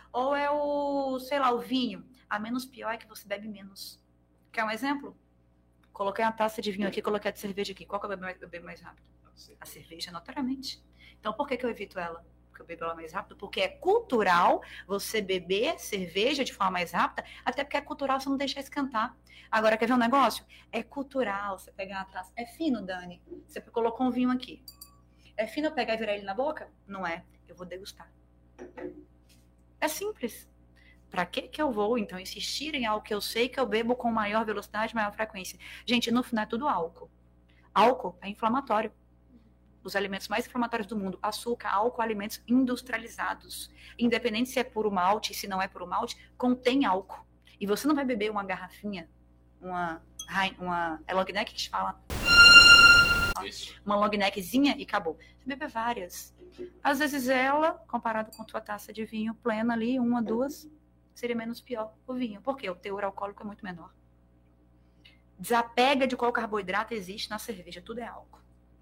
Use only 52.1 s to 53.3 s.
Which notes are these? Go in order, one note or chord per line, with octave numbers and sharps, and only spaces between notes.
F6